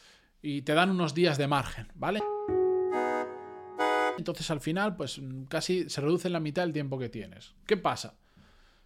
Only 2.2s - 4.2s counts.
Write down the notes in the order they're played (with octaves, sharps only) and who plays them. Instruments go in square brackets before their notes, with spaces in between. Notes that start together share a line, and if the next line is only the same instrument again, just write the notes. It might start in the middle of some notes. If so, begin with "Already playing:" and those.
Already playing: [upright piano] G#4
F#4
[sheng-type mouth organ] B3 D#4 G#4
D#4 G#4 B4 F#5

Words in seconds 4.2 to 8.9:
Entonces al final, pues mm, casi se reduce en la mitad el tiempo que tienes. ¿Qué pasa?